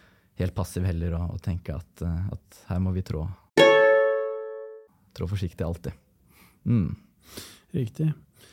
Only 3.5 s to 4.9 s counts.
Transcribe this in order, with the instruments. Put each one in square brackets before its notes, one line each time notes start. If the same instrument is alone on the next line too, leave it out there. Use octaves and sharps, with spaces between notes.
[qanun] A4 C#5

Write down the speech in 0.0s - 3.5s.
helt passiv heller og, og tenke at, eh, at her må vi trå,